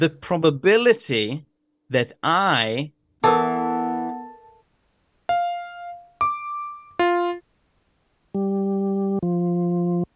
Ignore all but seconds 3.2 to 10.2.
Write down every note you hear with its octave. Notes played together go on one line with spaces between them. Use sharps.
E3 B3 A4 A#4 A5
F5
D6
F4
G3
F3